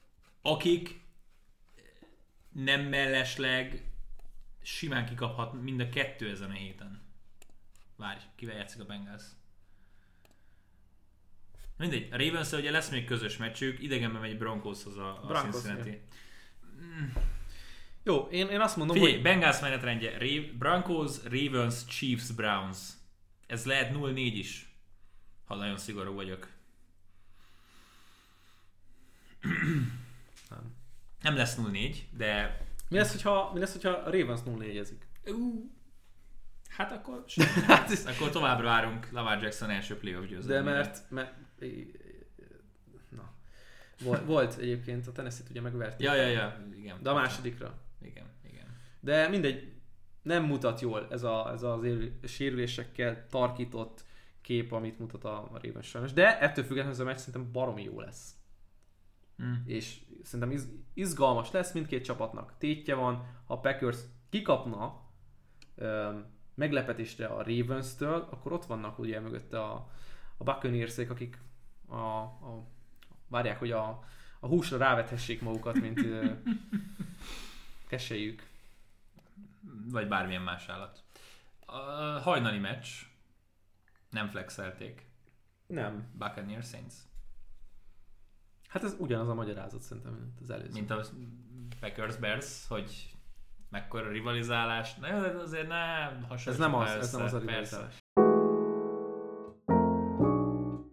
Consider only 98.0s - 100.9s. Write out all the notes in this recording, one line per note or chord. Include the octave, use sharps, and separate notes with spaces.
E3 G#3 A3 F#4 G4 B4
F2 A3 A#4 A#5
B1 D4 G#4 C#6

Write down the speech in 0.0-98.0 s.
akik nem mellesleg simán kikaphat mind a kettő ezen a héten. Várj, kivel játszik a Bengals? Mindegy, a ravens ugye lesz még közös meccsük, idegenben megy Broncoshoz a, a Broncos, Cincinnati. Jó, én, én azt mondom, Figyelj, hogy Bengals menetrendje, Ra- Broncos, Ravens, Chiefs, Browns. Ez lehet 0-4 is, ha nagyon szigorú vagyok. Nem. Nem lesz 0-4, de... mi lesz, hogyha, mi lesz, hogyha a Ravens 0 ezik Ú, hát akkor... Hát akkor tovább várunk Lamar Jackson első playoff De győzelmére. mert, mert na, volt, volt egyébként, a Tennessee-t ugye megverték, Ja, ja, ja, igen. de a másodikra. Igen, igen. De mindegy, nem mutat jól ez, a, ez az él- sérülésekkel tarkított kép, amit mutat a, Ravens sajnos. De ettől függetlenül ez a meccs szerintem baromi jó lesz. Mm. És szerintem iz, izgalmas lesz mindkét csapatnak. Tétje van, ha Packers kikapna öm, meglepetésre a Ravens-től, akkor ott vannak ugye mögötte a, a buccaneers akik a, a, várják, hogy a, a húsra rávethessék magukat, mint ö, keselyük. Vagy bármilyen más állat. A hajnali meccs. Nem flexelték. Nem. Buccaneers Saints. Hát ez ugyanaz a magyarázat szerintem, mint az előző. Mint a Packers Bears, hogy mekkora rivalizálás. Ne, azért nem ez nem az, ez nem az a persze.